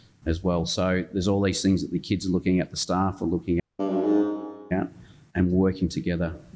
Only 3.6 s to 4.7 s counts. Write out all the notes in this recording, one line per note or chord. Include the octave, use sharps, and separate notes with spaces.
G2
F#2
G#2